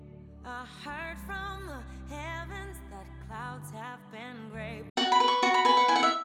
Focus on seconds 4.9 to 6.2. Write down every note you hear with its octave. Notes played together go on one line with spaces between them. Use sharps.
F#4 F#5
B5
B4
C#6
F#4 C#6
B5
B4 G#5
F#5
E4 G#5
F#5
E5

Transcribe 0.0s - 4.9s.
I heard from the heavens that clouds have been gray.